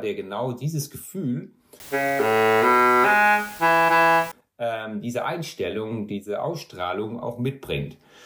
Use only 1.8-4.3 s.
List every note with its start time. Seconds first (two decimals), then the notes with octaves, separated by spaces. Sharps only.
1.92 C#3
2.20 A2
2.62 B2
3.05 G#3
3.61 E3
3.90 E3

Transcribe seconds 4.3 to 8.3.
ähm, diese Einstellung, diese Ausstrahlung auch mitbringt.